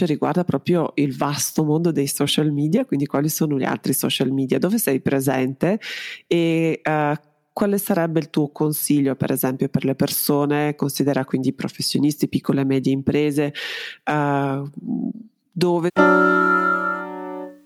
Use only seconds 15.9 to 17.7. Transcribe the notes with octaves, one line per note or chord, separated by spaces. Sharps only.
F#3 D4 E4 E6 F6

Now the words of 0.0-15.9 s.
riguarda proprio il vasto mondo dei social media, quindi quali sono gli altri social media, dove sei presente? E uh, quale sarebbe il tuo consiglio, per esempio, per le persone, considera quindi professionisti, piccole e medie imprese, uh, dove